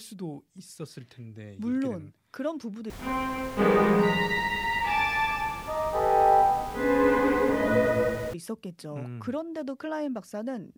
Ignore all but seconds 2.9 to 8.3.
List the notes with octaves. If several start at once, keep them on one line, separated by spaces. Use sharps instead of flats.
C4
D#3 F3 G3 G#3 B3
A#5 B6
G#5 A5 D6 A6
D#5 A#5 D6
G4 A4 B4 D#5 G5 G#5
B3
B3 C#4 D4 G#4 B4 C5
A2 B4 D#5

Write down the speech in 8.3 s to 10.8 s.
있었겠죠. 음. 그런데도 클라인 박사는